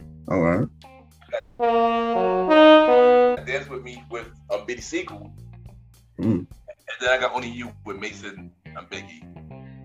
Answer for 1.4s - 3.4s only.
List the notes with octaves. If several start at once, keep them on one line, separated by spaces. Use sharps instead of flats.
A#3
F#3
D#4
B3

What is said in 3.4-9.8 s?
got Dance with Me with um, Beanie Sigel. Mm. And then I got Only You with Mason and Biggie.